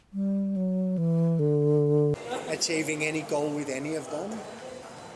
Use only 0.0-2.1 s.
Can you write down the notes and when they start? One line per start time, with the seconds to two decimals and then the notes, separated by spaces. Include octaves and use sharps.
0.13 G3
0.56 F#3
0.98 E3
1.39 D3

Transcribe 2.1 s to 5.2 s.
achieving any goal with any of them.